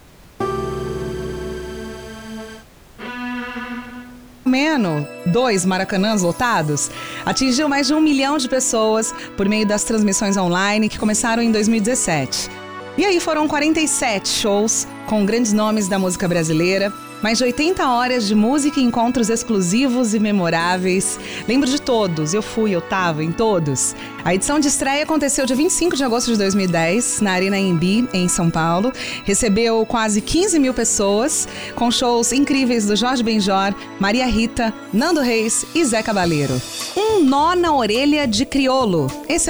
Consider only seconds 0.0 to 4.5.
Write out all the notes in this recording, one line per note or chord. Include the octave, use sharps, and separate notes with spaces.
C2 D3 E3 A3 F#4 G4 G6
B3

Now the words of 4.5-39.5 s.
menos dois maracanãs lotados. Atingiu mais de um milhão de pessoas por meio das transmissões online que começaram em 2017. E aí foram 47 shows com grandes nomes da música brasileira, mais de 80 horas de música e encontros exclusivos e memoráveis. Lembro de todos, eu fui, eu tava em todos. A edição de estreia aconteceu dia 25 de agosto de 2010, na Arena Embi, em São Paulo. Recebeu quase 15 mil pessoas, com shows incríveis do Jorge Benjor, Maria Rita, Nando Reis e Zé Cabaleiro. Um nó na orelha de criolo. Esse